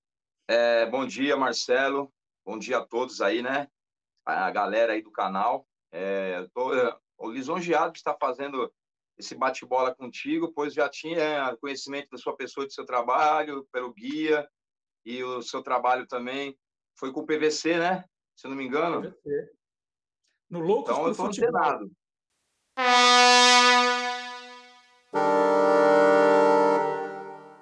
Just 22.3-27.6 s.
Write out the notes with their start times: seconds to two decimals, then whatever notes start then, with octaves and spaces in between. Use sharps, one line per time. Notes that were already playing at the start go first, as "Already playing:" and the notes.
22.79 B3
25.14 D#3 G3 D4 G4 A4 A#4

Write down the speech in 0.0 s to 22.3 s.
É, bom dia, Marcelo. Bom dia a todos aí, né? A galera aí do canal. É, tô é, lisonjeado de estar fazendo esse bate-bola contigo, pois já tinha conhecimento da sua pessoa e do seu trabalho, pelo guia, e o seu trabalho também foi com o PVC, né? Se não me engano. PVC. No Loucos Então eu estou antenado.